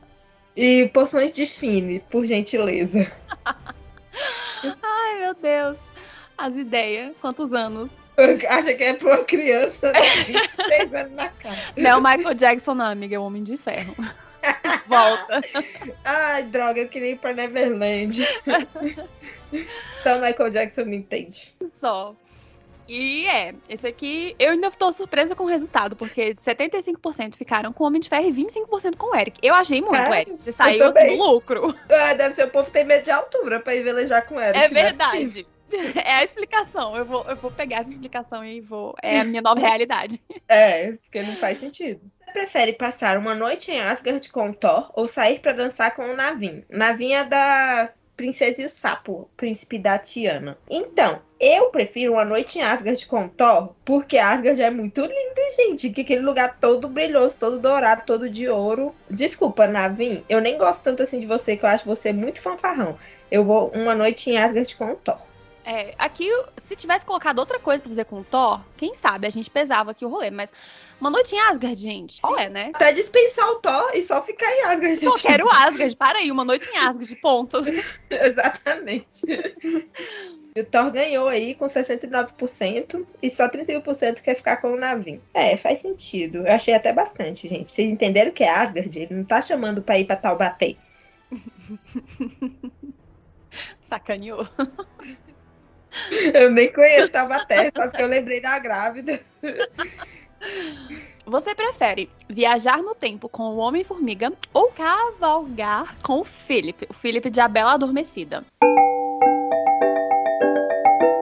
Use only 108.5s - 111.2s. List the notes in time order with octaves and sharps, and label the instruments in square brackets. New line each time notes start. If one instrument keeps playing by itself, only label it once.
[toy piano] D4 B4 A5
G5
D4 B4 G5
E5
G5
D4 G4 B4 E5
E5
G5
E5
D4 G4 B4 D5
D5
E5
G5
E4 B4 E5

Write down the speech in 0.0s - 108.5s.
e porções de fine, por gentileza. Ai, meu Deus. As ideias. Quantos anos? Acha que é pra uma criança de 26 anos na cara. Não, Michael Jackson não, amiga, é o Homem de Ferro. Volta. Ai, droga, eu queria ir pra Neverland. Só Michael Jackson me entende. Só. E é, esse aqui eu ainda tô surpresa com o resultado, porque 75% ficaram com o Homem de Ferro e 25% com o Eric. Eu achei muito, Cara, Eric. Você saiu assim, do lucro. Ah, deve ser o povo tem medo de altura pra ir velejar com o Eric. É né? verdade. É a explicação. Eu vou, eu vou pegar essa explicação e vou. É a minha nova realidade. É, porque não faz sentido. Você prefere passar uma noite em Asgard com o Thor ou sair para dançar com o Navin? Navin é da Princesa e o Sapo, Príncipe da Tiana. Então, eu prefiro uma noite em Asgard com Thor, porque Asgard é muito lindo, gente. Que aquele lugar todo brilhoso, todo dourado, todo de ouro. Desculpa, Navin, eu nem gosto tanto assim de você, que eu acho você muito fanfarrão. Eu vou uma noite em Asgard com Thor. É, aqui, se tivesse colocado outra coisa pra fazer com o Thor, quem sabe a gente pesava aqui o rolê, mas uma noite em Asgard, gente. Qual é, né? Até dispensar o Thor e só ficar em Asgard. Só quero Asgard, para aí, uma noite em Asgard, ponto. Exatamente. o Thor ganhou aí com 69% e só 31% quer ficar com o Navin. É, faz sentido. Eu achei até bastante, gente. Vocês entenderam que é Asgard? Ele não tá chamando pra ir pra Taubaté. Sacaneou. Eu nem conheço Taubaté, só porque eu lembrei da grávida. Você prefere viajar no tempo com o Homem-Formiga ou cavalgar com o Philip, o Philip de A Bela Adormecida?